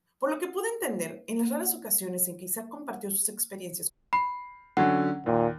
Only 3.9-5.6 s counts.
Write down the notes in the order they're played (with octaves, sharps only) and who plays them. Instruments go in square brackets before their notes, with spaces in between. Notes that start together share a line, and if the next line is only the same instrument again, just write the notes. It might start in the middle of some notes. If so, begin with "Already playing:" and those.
[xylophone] B5 [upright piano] C7
[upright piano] D3 F#3 C#4 [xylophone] F#5
[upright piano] D#2 [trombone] A#2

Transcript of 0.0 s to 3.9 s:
Por lo que pude entender, en las raras ocasiones en que Isaac compartió sus experiencias